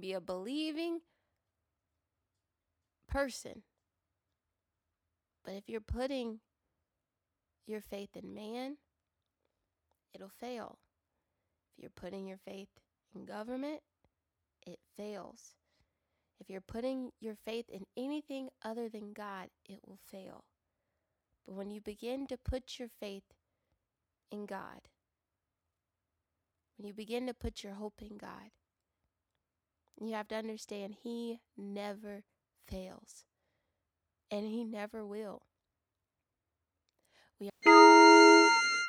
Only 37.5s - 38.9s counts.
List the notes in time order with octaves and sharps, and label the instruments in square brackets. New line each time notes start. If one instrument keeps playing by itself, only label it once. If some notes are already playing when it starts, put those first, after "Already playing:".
[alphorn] E4 [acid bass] G#4 [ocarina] A#5 [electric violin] F6 C7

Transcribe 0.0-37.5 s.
be a believing person. But if you're putting your faith in man, it'll fail. If you're putting your faith in government, it fails. If you're putting your faith in anything other than God, it will fail. But when you begin to put your faith in God, when you begin to put your hope in God, you have to understand He never fails, and He never will. We